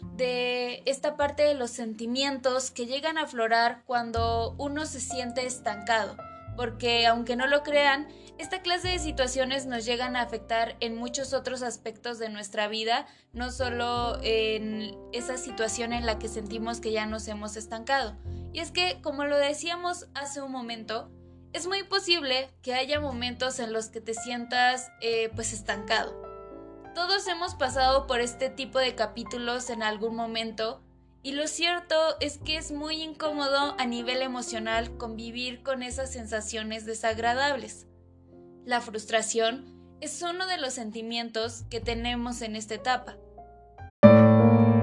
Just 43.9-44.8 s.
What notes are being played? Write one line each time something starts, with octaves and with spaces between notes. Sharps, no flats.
A2 D5
A#3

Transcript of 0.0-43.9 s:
de esta parte de los sentimientos que llegan a aflorar cuando uno se siente estancado porque aunque no lo crean, esta clase de situaciones nos llegan a afectar en muchos otros aspectos de nuestra vida, no solo en esa situación en la que sentimos que ya nos hemos estancado. Y es que, como lo decíamos hace un momento, es muy posible que haya momentos en los que te sientas eh, pues estancado. Todos hemos pasado por este tipo de capítulos en algún momento y lo cierto es que es muy incómodo a nivel emocional convivir con esas sensaciones desagradables. La frustración es uno de los sentimientos que tenemos en esta etapa.